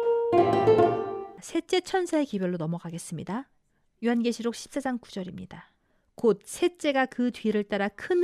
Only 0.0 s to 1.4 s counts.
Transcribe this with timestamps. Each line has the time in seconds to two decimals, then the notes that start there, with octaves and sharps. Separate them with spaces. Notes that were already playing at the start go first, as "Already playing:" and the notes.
Already playing: A#4
0.33 F4
0.38 G2 E3 G3 C4 G4
0.53 G4
0.67 A4
0.78 F4
0.82 G4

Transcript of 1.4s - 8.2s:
셋째 천사의 기별로 넘어가겠습니다. 요한계시록 14장 9절입니다. 곧 셋째가 그 뒤를 따라 큰